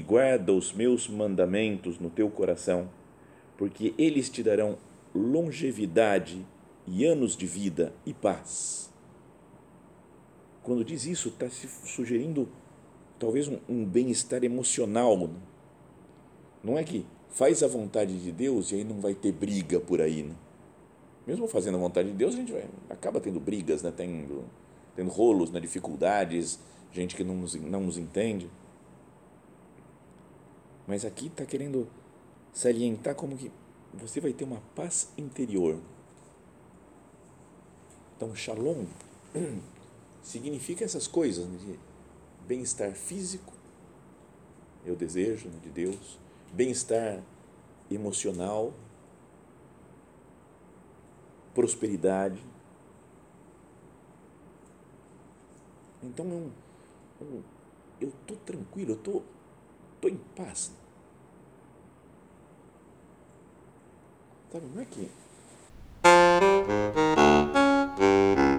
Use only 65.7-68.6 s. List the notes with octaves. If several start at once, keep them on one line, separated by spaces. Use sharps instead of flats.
F3
G3
G#2
D#3
D2
C#4
G2
C#2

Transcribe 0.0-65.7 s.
guarda os meus mandamentos no teu coração, porque eles te darão longevidade e anos de vida e paz quando diz isso, está se sugerindo talvez um, um bem-estar emocional. Não é que faz a vontade de Deus e aí não vai ter briga por aí. Né? Mesmo fazendo a vontade de Deus, a gente vai, acaba tendo brigas, né? tendo, tendo rolos, né? dificuldades, gente que não nos, não nos entende. Mas aqui está querendo salientar como que você vai ter uma paz interior. Então, shalom significa essas coisas, né, de bem-estar físico, eu desejo né, de Deus, bem-estar emocional, prosperidade. Então eu eu estou tranquilo, eu estou tô em paz. Sabe, não é que